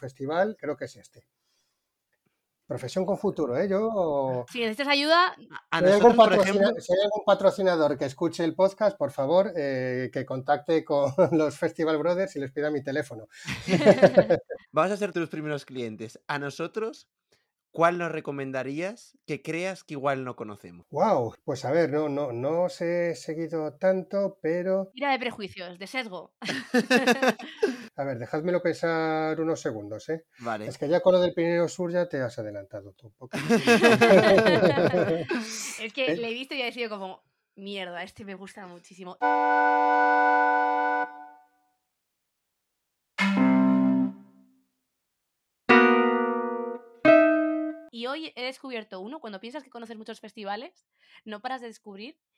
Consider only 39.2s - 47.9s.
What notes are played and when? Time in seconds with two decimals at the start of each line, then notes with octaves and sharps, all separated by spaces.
39.22 D4 B4 F#5
43.19 G3
43.37 C3
45.69 A#3 B3 F#4 A#4
47.05 D#4 E5